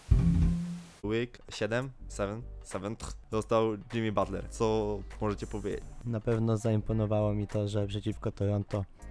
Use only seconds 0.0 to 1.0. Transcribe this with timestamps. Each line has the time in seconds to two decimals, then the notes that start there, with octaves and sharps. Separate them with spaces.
0.11 C3
0.19 E2
0.26 C#3
0.34 E2
0.42 F3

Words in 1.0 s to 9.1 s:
Week 7, 7, 7 został Jimmy Butler, co możecie powiedzieć? Na pewno zaimponowało mi to, że przeciwko Toronto